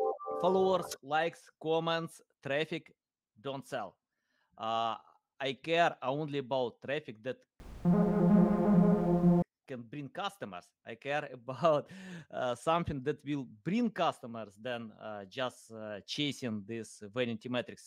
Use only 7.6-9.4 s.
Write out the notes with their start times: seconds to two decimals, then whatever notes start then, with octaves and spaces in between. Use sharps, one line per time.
7.85 F3
7.93 G#3
8.02 F3
8.11 G#3
8.20 F3
8.29 G#3
8.38 F3
8.47 G#3
8.56 F3
8.65 G#3
8.74 F3
8.83 G#3
8.92 F3
9.23 F3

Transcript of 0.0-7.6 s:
followers, likes, comments, traffic don't sell uh, I care only about traffic that